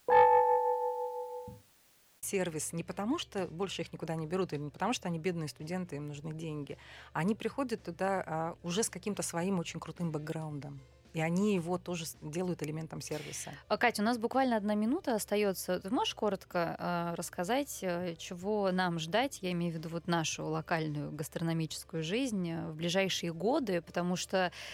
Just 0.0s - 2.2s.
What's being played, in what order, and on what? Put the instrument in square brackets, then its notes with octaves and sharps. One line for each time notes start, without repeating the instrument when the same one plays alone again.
[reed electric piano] B4 G#5 A5